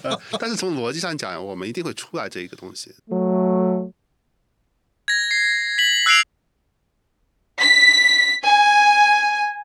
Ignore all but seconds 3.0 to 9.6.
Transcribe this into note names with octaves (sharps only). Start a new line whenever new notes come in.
F#3 A3
G#6 A#6
C7
B6 F#7
E6 F#6 B6 C7 D7 F7
B6
G#5